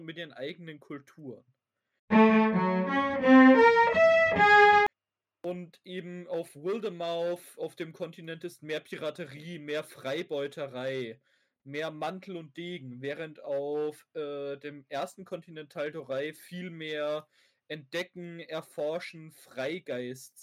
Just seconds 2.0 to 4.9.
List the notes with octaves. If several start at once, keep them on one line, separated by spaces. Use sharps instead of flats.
A3
F#3
C#4
C4
A#4
E5
G#4